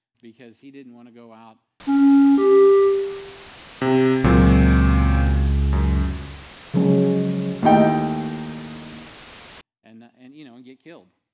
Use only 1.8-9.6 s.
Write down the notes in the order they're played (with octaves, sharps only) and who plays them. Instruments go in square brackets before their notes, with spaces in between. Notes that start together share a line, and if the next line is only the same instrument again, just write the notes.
[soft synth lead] C#4
G4
[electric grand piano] C3
[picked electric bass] C#2 [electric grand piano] A#2 F#3 C4
[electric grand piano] F#2
[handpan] C#3 F3 F#3 G#3 C#4
[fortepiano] D#2 A2 D#4 G5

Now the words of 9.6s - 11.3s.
and, and you know and get killed.